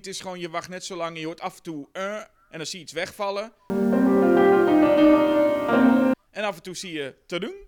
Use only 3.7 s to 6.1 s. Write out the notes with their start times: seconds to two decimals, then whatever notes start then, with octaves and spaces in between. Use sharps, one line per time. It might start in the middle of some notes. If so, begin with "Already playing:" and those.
Already playing: G3 A#3
3.93 C4
4.07 G4
4.22 F4
4.37 G4
4.52 F4
4.67 D#4
4.82 D4
4.98 D#4
5.13 D4
5.68 A#3
5.73 C4